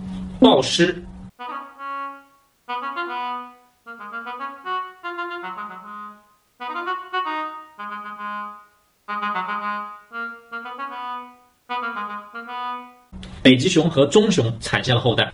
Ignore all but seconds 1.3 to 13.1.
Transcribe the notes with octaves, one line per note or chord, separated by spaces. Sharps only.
B3
D#4
C#4
C#4
B3
C#4
F4
B3
A#3
G#3
A#3
B3
C#4
F#4
F4
F4
F4
F#3
G#3
F#3
G#3
B3
D#4
F4
F#4
F#4
D#4
G#3
G#3
G#3
G#3
G#3
G#3
F#3
G#3
G#3
A#3
A#3
B3
C#4
B3
B3
A#3
G#3
G#3
A#3
B3